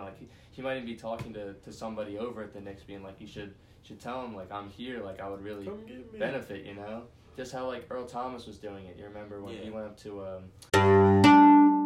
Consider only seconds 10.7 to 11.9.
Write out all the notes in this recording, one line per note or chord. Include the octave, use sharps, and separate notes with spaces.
G2
D4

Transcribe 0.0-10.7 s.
Like he, he might even be talking to, to somebody over at the Knicks, being like, you should should tell him like I'm here. Like I would really Come get me. benefit, you know. Just how like Earl Thomas was doing it. You remember when he went up to um,